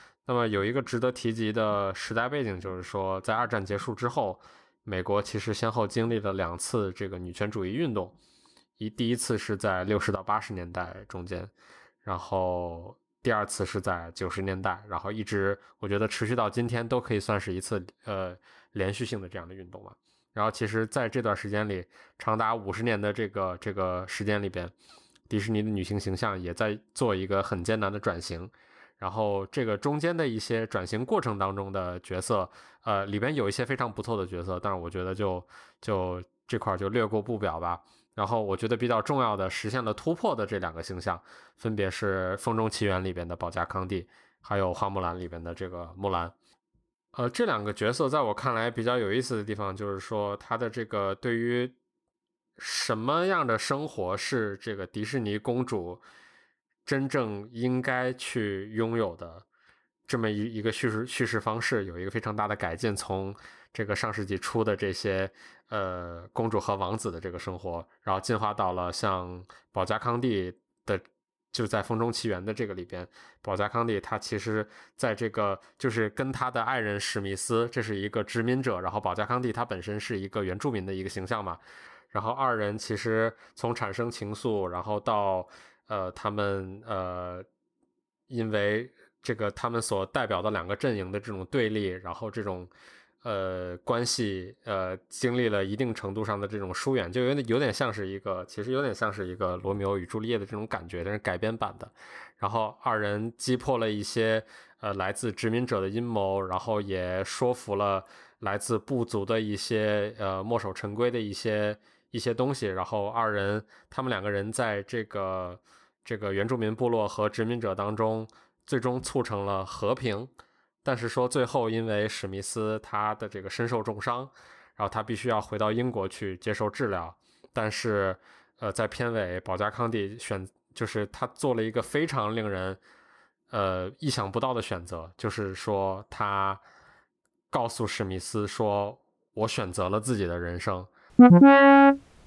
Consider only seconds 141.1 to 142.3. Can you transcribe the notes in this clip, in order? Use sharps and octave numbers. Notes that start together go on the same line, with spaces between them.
B3
F3
C#4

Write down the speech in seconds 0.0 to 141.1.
那么有一个值得提及的时代背景，就是说在二战结束之后，美国其实先后经历了两次这个女权主义运动，一第一次是在六十到八十年代中间，然后第二次是在九十年代，然后一直我觉得持续到今天都可以算是一次呃连续性的这样的运动嘛。然后其实在这段时间里，长达五十年的这个这个时间里边。迪士尼的女性形象也在做一个很艰难的转型，然后这个中间的一些转型过程当中的角色，呃，里边有一些非常不错的角色，但是我觉得就就这块就略过不表吧。然后我觉得比较重要的实现了突破的这两个形象，分别是《风中奇缘》里边的保加康帝，还有《花木兰》里边的这个木兰。呃，这两个角色在我看来比较有意思的地方，就是说他的这个对于。什么样的生活是这个迪士尼公主真正应该去拥有的？这么一一个叙事叙事方式有一个非常大的改进，从这个上世纪初的这些呃公主和王子的这个生活，然后进化到了像保加康帝的，就在《风中奇缘》的这个里边，保加康帝他其实在这个就是跟他的爱人史密斯，这是一个殖民者，然后保加康帝他本身是一个原住民的一个形象嘛。然后二人其实从产生情愫，然后到呃他们呃因为这个他们所代表的两个阵营的这种对立，然后这种呃关系呃经历了一定程度上的这种疏远，就有点有点像是一个其实有点像是一个罗密欧与朱丽叶的这种感觉，但是改编版的。然后二人击破了一些呃来自殖民者的阴谋，然后也说服了来自部族的一些呃墨守成规的一些。一些东西，然后二人他们两个人在这个这个原住民部落和殖民者当中，最终促成了和平。但是说最后，因为史密斯他的这个身受重伤，然后他必须要回到英国去接受治疗。但是，呃，在片尾，保加康帝选就是他做了一个非常令人呃意想不到的选择，就是说他告诉史密斯说：“我选择了自己的人生。”